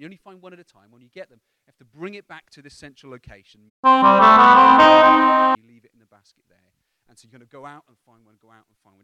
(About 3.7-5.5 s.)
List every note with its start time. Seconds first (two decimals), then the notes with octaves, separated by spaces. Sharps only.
3.85 C4
4.03 G3
4.21 A3
4.37 B3
4.55 C4
4.79 D#4
5.03 C4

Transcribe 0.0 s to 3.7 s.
only find one at a time. When you get them, you have to bring it back to this central location and